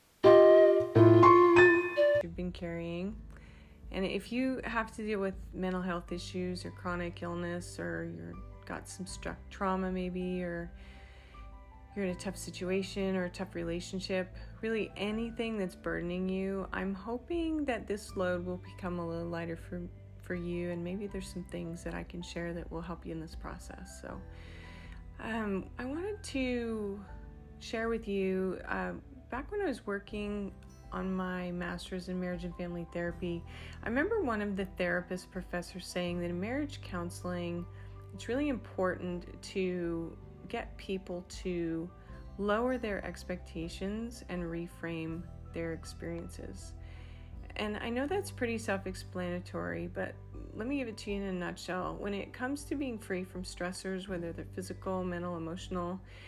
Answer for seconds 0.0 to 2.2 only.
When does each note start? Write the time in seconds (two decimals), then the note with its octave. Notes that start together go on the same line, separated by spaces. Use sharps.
0.24 F4 G4 D#5
0.95 A2 F4
1.23 C6 C#6
1.56 A6 D#7
1.96 D5